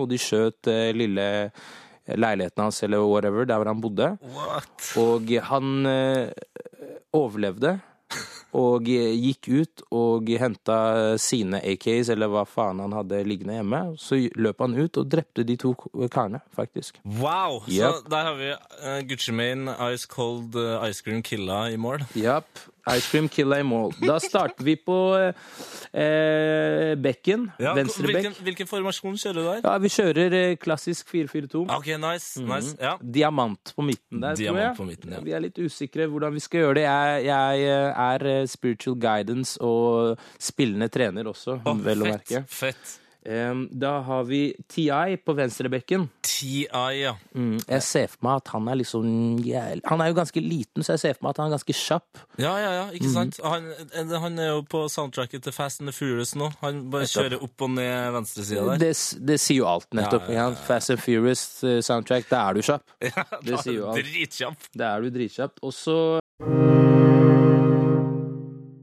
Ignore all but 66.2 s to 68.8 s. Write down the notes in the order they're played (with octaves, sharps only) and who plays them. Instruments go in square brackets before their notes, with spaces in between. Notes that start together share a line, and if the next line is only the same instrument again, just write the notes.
[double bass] C3 D#3